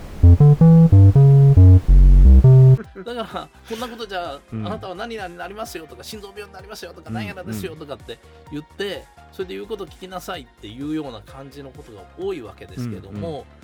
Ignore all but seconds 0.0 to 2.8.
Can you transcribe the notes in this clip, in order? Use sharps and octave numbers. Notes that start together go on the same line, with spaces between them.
F2
D3
E3
G2
C#3
F#2
F#1
C2
C3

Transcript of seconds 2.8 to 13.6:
だからこんなことじゃ、うん。あなたは何々になりますよとか心臓病になりますよとかうん何やらですよとかって言ってそれで言うこと聞きなさいっていうような感じのことが多いわけですけども、